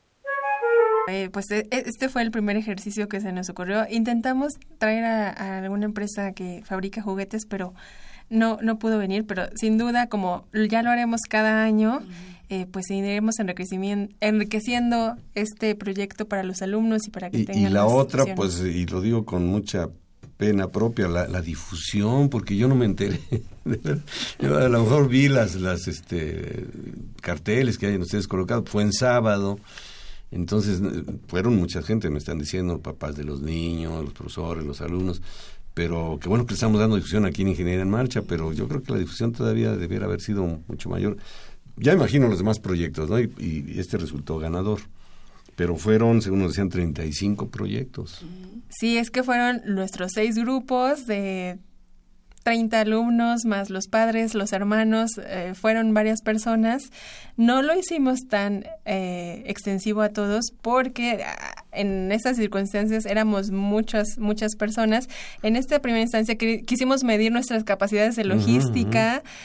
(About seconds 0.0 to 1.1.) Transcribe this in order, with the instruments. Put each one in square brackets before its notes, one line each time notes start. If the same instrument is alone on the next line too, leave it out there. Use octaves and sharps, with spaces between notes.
[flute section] C#5
G#5
A#4
A4
C6